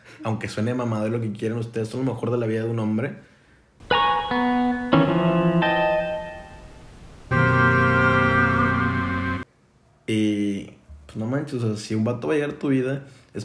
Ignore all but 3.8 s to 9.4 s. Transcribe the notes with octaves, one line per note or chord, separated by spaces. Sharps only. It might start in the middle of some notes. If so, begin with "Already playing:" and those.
B4 G#5 A#5 C#6
B3
D#3 E3 C#4
E3 F3
D#5 G5 A5
F#2 B2 D#3 A#3 C4 G4 C5 G5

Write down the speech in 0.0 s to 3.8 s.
aunque suene mamado lo que quieran, ustedes son lo mejor de la vida de un hombre.